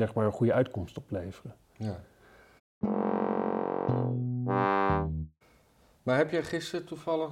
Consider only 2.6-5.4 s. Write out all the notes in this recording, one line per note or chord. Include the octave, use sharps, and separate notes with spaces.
F#1 G#3 A3
B2
G2
D#2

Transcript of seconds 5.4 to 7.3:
Maar heb jij gisteren toevallig